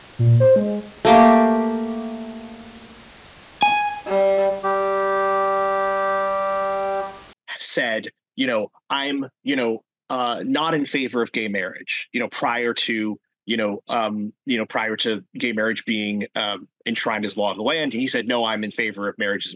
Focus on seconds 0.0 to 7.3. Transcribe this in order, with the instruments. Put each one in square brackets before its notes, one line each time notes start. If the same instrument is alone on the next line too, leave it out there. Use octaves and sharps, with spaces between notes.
[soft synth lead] A#2
C5
G#3
[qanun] A3 A#3 G4
[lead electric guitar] G#5
[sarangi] G3
[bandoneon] G3 G4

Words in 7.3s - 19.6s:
said, you know, I'm you know uh, not in favor of gay marriage. You know, prior to you know, um, you know, prior to gay marriage being um, enshrined as law of the land, he said, "No, I'm in favor of marriage as